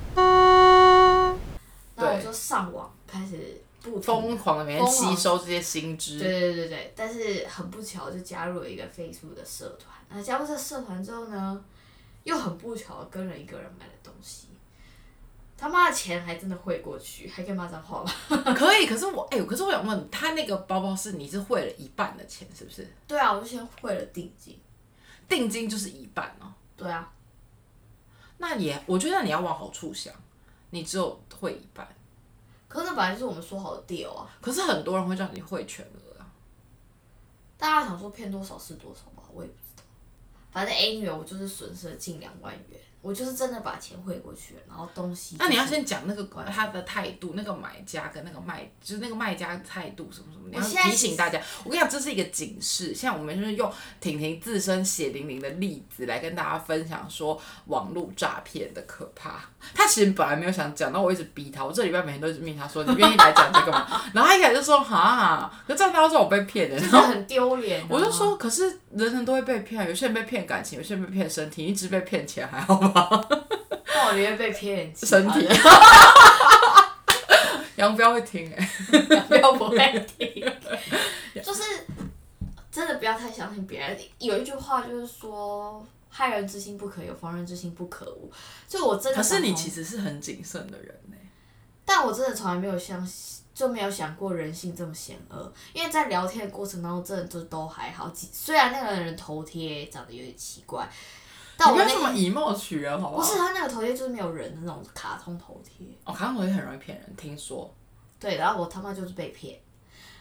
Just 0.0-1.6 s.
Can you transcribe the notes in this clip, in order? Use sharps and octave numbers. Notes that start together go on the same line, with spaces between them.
F#4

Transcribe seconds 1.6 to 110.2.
然后我就上网开始不停疯狂的每天吸收这些新知，对对对对，但是很不巧就加入了一个 Facebook 的社团。那加入这个社团之后呢，又很不巧跟了一个人买了东西，他妈的钱还真的汇过去，还可以骂脏话吗？可以。可是我哎、可是我想问，他那个包包是你是汇了一半的钱，是不是？对啊，我就先汇了定金。定金就是一半哦。对啊，那也，我觉得你要往好处想，你只有汇一半，可是那本来就是我们说好的 deal 啊，可是很多人会叫你汇全额啊。大家想说骗多少是多少吧，我也不知道。反正 anyway，我就是损失了近两万元，我就是真的把钱汇过去了，然后东西、那你要先讲那个他的态度，那个买家跟那个卖，就是那个卖家的态度什么什么，你要提醒大家。我跟你讲，这是一个警示。现在我们就是用婷婷自身血淋淋的例子来跟大家分享说网络诈骗的可怕。他其实本来没有想讲，但我一直逼他。我这礼拜每天都一直命他说你愿意来讲这个吗？然后他一开始就说哈，可这样大家说我被骗的。就是很丢脸、啊。我就说，可是人人都会被骗，有些人被骗感情，有些人被骗身体，一直被骗钱还好吧？那我宁愿被骗身体。杨彪会听哎、杨彪不会听，就是真的不要太相信别人。有一句话就是说，害人之心不可有，防人之心不可无。就我真的，可是你其，实是很谨慎的人呢、但我真的从来没有相信，就没有想过人性这么险恶。因为在聊天的过程当中，真的就都还好。几虽然那个人头贴长得有点奇怪，但我不要这么以貌取人，好不好？不是他那个头贴就是没有人的那种卡通头贴，哦，卡通头贴很容易骗人，听说。对，然后我他妈就是被骗。